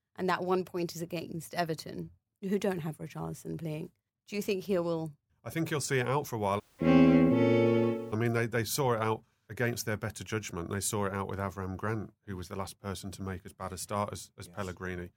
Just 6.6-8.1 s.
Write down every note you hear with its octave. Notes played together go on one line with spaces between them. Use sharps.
E2 C4 C#4
A#2 C#4 A4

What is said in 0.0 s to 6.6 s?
and that one point is against Everton, who don't have Richarlison playing, do you think he will? I think he'll see it out for a while.